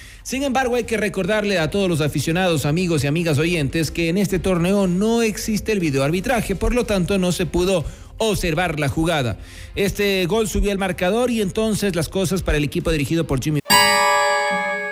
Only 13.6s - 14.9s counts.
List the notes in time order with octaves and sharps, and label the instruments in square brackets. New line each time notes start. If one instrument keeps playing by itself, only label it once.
[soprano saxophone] G#4 [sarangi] D5 [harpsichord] A#5 B5 [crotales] G#6 C#7 D#7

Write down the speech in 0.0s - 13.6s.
Sin embargo, hay que recordarle a todos los aficionados, amigos y amigas oyentes que en este torneo no existe el videoarbitraje, por lo tanto no se pudo observar la jugada. Este gol subió el marcador y entonces las cosas para el equipo dirigido por Jimmy